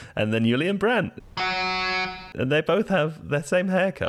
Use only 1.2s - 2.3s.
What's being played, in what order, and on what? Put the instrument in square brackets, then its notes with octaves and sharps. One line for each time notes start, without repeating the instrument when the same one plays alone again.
[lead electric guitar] F#3 F#4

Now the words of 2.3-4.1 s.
And they both have the same haircut.